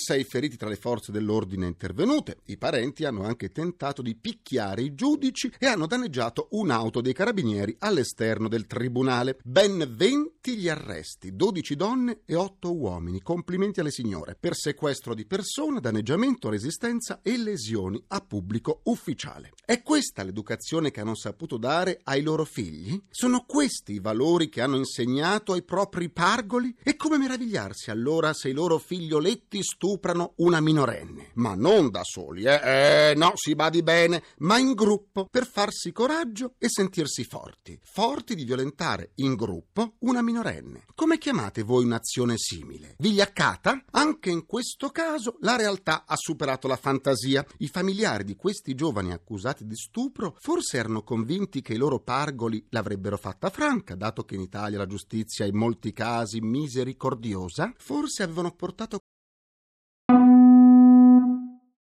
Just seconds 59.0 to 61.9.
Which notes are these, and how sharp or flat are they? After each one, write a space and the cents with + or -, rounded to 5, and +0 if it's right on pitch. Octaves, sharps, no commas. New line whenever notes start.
B3 +20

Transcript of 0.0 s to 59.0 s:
sei feriti tra le forze dell'ordine intervenute. I parenti hanno anche tentato di picchiare i giudici e hanno danneggiato un'auto dei carabinieri all'esterno del tribunale. Ben 20 gli arresti, 12 donne e 8 uomini. Complimenti alle signore per sequestro di persona, danneggiamento, resistenza e lesioni a pubblico ufficiale. È questa l'educazione che hanno saputo dare ai loro figli? Sono questi i valori che hanno insegnato ai propri pargoli? E come meravigliarsi allora se i loro figlioletti stuprano una minorenne? Ma non da soli, eh? Eh, no, si badi bene, ma in gruppo, per farsi coraggio e sentirsi forti. Forti di violentare in gruppo una minorenne. Come chiamate voi un'azione simile? Vigliaccata? Anche in questo caso la realtà ha superato la fantasia. I familiari di questi giovani accusati di stupro forse erano convinti che i loro pargoli l'avrebbero fatta franca, dato che in Italia la giustizia è in molti casi misericordiosa. Forse avevano portato